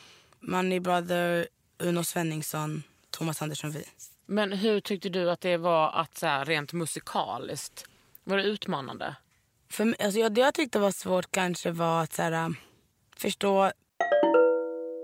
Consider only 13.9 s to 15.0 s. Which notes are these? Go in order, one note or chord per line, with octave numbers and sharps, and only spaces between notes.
F5
D5
E4
B4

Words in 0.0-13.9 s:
Money Brother, Uno Svenningsson, Thomas Andersson Vi. Men hur tyckte du att det var att så här, rent musikaliskt? Var det utmanande? För, alltså, jag, det jag tyckte var svårt kanske var att så här, äh, förstå